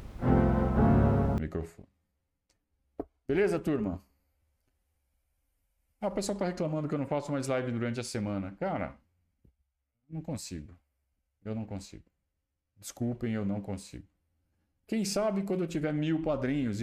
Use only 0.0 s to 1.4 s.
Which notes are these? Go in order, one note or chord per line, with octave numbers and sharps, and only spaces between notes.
F1 C2 F3 A3 B3 C4
G#1 C#2 C#3 F#3 A3 A#3